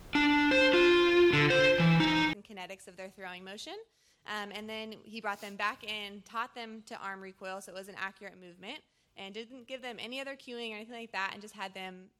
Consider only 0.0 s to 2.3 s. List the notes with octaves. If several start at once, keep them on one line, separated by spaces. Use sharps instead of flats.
D4
C5
F4
D3
C5
E3
D#4